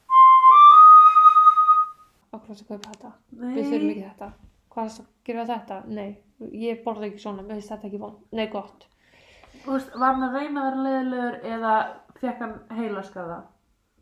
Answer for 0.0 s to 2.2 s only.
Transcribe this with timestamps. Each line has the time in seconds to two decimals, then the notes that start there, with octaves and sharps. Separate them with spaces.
0.10 C6
0.40 C6
0.51 D6
0.71 D#6